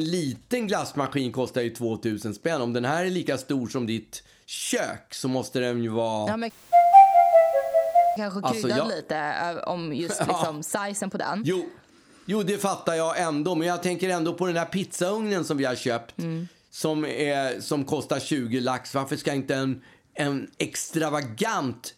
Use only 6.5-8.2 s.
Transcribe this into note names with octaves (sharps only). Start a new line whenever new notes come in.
F5
G5
F5
E5
C#5
E5
F5